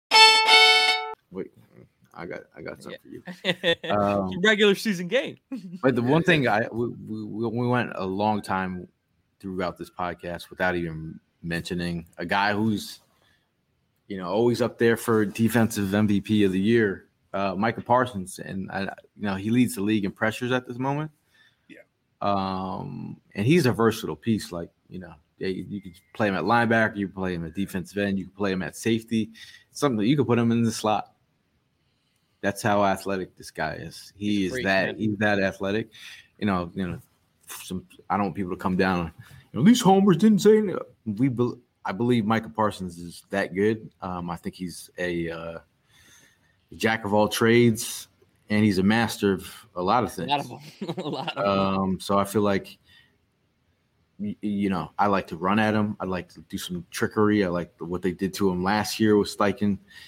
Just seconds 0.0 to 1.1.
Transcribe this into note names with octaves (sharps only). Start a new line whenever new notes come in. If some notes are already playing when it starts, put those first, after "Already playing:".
A4 A5
A4 F#5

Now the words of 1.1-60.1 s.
wait, I got I got something for you. Um, regular season game. But the one thing I we, we, we went a long time throughout this podcast without even mentioning a guy who's you know always up there for defensive MVP of the year, uh, Micah Parsons, and I, you know he leads the league in pressures at this moment. Um, and he's a versatile piece. Like you know, you, you could play him at linebacker, you can play him at defensive end, you can play him at safety. Something you can put him in the slot. That's how athletic this guy is. He He's is that man. he's that athletic. You know, you know, some I don't want people to come down. on, You know, these homers didn't say anything. We, bel I believe Micah Parsons is that good. Um, I think he's a uh, jack of all trades, and he's a master of a lot of things. A things. lot of them. a lot of them. Um, so I feel like, you know, I like to run at him. I like to do some trickery. I like what they did to him last year with Steichen,